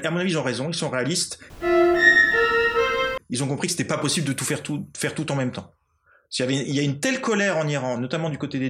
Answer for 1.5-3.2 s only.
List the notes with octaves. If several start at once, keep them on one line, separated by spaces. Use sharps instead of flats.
F4 E5
A6 A#6
A#4 E6
C5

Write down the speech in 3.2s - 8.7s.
Ils ont compris que c'était pas possible de tout faire tout, faire tout en même temps. S'il y, avait, il y a une telle colère en Iran, notamment du côté des